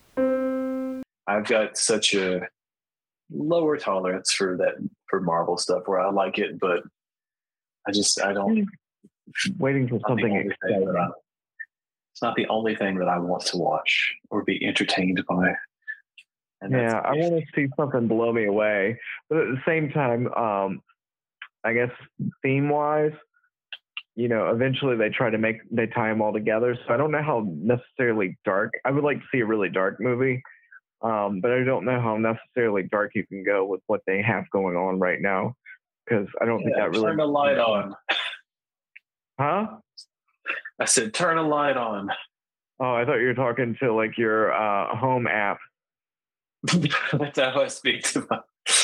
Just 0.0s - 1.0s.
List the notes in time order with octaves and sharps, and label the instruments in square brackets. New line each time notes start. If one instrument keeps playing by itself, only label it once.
[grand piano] C4